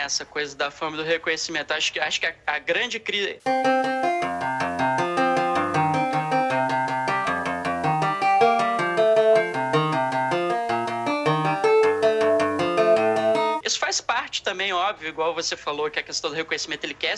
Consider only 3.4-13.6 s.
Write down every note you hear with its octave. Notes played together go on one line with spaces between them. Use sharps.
C4
C4
C4
F4
F2
C3
F2
C3
F3
C4
F3
G2
D#3
C4
D#3
C4
C3
C3
C3
G3
F2
F2
F2
D#3
G3
G4
A#3
G3
F3
A3
A3
F3
C3
D#3
C3
C3
F3
A#3
A#2
A#2
D4
D#3
G3
A4
G2
A3
G2
G2
F3
A3
A2
A3
D#4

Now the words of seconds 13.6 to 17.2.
Isso faz parte também, óbvio, igual você falou, que a questão do reconhecimento ele quer